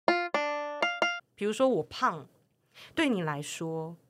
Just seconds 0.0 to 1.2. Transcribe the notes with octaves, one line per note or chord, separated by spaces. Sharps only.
F4
D4
F5
F5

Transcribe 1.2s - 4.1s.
比如说我胖，对你来说，